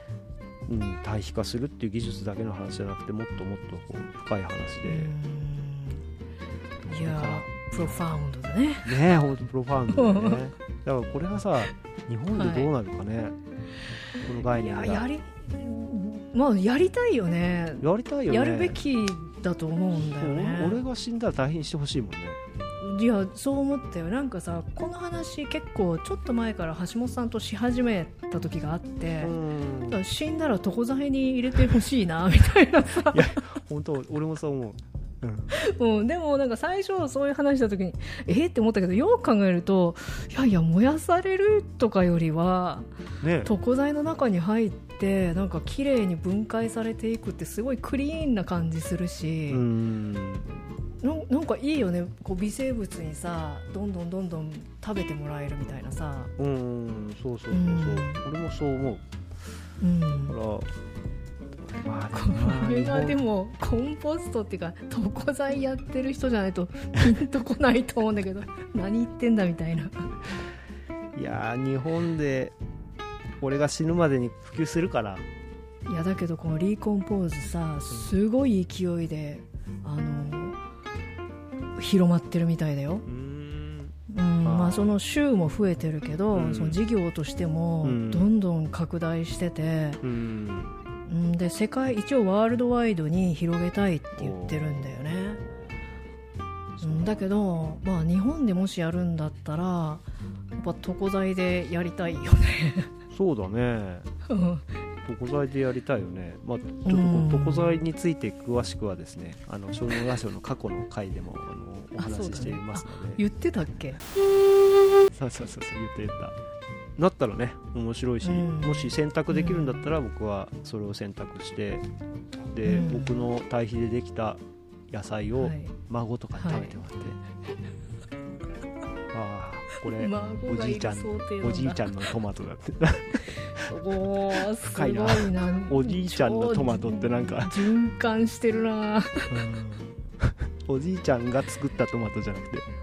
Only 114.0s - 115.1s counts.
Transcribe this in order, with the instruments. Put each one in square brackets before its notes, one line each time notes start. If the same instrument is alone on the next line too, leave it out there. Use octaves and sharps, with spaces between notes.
[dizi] G4